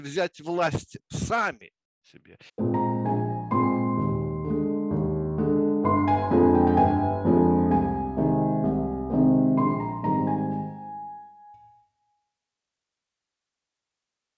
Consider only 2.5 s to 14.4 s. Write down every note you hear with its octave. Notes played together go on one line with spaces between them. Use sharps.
A#2 G#3 C4
A#5
A#1 G#5
A#2 G#3 C4 C6
D#2
D3
G#3
D#2
D3 G#3
G1 C6
G#5
F2 D3 F3 G#3 G#5
G5
G5
G1 G#5
F2 D3 F3 G#3
C2 G#5
C3 D#3 G#3 C4
C2
C3 D#3 G#3 C4
A#1 C6
A#5
G#2 D#3 G3 C4 A#5
G#5